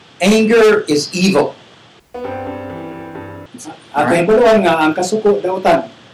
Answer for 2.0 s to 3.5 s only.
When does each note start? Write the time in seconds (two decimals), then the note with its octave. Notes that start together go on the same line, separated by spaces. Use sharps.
2.14 B3
2.24 G2 C4
2.47 G2
2.70 E3
2.91 E3
3.15 G2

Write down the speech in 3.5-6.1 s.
At Alright. may baluan nga ang kasuko dautan.